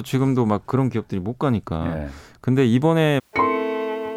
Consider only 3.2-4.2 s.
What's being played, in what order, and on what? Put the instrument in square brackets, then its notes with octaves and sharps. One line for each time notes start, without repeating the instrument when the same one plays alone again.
[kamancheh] A3 [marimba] C4 E4 A#4 [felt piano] C6 C#7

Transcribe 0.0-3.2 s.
지금도 막 그런 기업들이 못 가니까. 근데 이번에